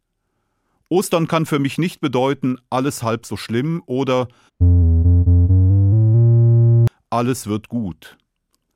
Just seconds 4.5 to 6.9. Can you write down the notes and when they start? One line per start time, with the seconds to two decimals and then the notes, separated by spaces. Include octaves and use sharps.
4.60 F2
4.82 E2
5.04 F2
5.26 F2
5.48 F#2
5.70 G2
5.92 A2
6.14 A#2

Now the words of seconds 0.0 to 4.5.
Ostern kann für mich nicht bedeuten, alles halb so schlimm oder